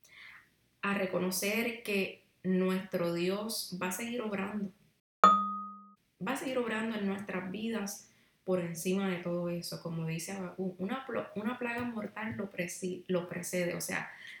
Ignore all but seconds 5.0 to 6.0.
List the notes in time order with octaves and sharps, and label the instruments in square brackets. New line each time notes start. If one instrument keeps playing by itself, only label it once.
[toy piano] D#6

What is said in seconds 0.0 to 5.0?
A reconocer que nuestro Dios va a seguir obrando